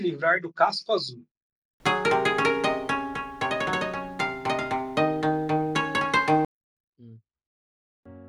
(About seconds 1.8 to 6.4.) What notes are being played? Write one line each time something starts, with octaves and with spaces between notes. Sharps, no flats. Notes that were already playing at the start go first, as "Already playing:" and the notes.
F#3 G#4
A#4
C3
G#4
C#4
A#4
C3 D#5
C#4
C#4
C3 C#5
D#5
C#5
F#3
C#5
D#5
C#4
C3 F5
C3 D#5
F5
C3
D#3 D#5
D#3
D#3
C#4 C#5
C#5
C#4
C5
D#3